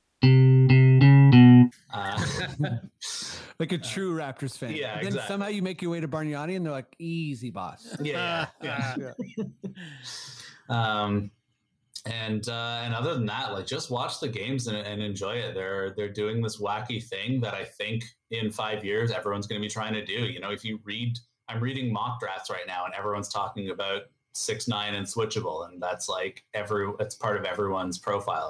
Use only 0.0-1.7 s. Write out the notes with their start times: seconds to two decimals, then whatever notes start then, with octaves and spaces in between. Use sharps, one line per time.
0.23 C3
0.70 C3
1.01 C#3
1.33 B2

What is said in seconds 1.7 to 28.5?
Uh, Like a true Raptors fan. yeah, then exactly. somehow you make your way to Bargnani and they're like, easy, boss. yeah, yeah, yeah. um, and uh, and other than that, like just watch the games and, and enjoy it. They're they're doing this wacky thing that I think in five years everyone's going to be trying to do. You know, if you read, I'm reading mock drafts right now, and everyone's talking about six nine and switchable, and that's like every it's part of everyone's profile.